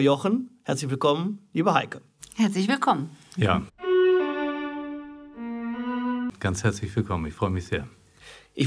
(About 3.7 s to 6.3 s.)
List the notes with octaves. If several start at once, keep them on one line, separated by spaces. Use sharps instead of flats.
F#4
D4
A#3
B3